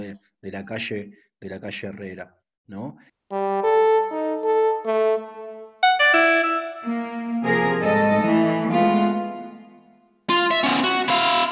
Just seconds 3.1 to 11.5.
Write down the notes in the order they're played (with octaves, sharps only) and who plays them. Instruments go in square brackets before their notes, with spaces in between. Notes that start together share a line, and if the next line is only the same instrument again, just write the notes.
[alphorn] G3
A4
D#4
A4
A3
[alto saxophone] F#5
D5
E4
E5
[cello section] A#3
C3 F3 G#4 A#4
G#2 G3 A4 D#5
E3 A3
G#3 A3 B3 F4
[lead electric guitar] F4
E5
B3 C#4
F#4
E4 F5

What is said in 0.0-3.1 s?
de, la calle de la calle Herrera, ¿no?